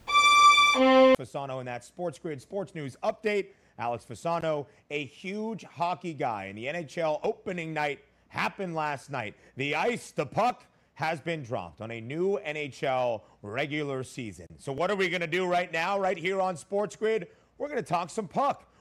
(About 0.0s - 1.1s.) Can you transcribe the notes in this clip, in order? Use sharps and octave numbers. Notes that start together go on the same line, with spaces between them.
D6
C4